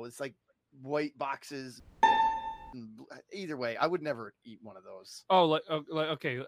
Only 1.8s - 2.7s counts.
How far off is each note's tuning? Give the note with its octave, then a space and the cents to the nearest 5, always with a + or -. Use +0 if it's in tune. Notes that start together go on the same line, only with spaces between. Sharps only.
A5 +25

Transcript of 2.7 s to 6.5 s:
and either way, I would never eat one of those. Oh, like, oh, like okay,